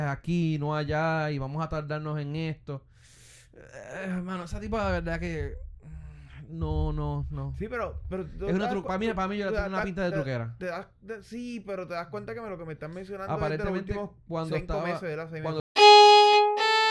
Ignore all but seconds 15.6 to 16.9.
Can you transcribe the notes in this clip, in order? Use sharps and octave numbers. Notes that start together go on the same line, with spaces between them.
G#4
A4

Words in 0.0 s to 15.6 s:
aquí, no allá, y vamos a tardarnos en esto. Eh, hermano, esa tipa de verdad que... No, no, no. Sí, pero... pero Es una te das tru- cu- para mí- para mí ella tú tiene te una pinta de te- truquera. te das- de- sí, pero te das cuenta que me- lo que me están mencionando Aparentemente, es de los cuando estaba, meses, cuando meses.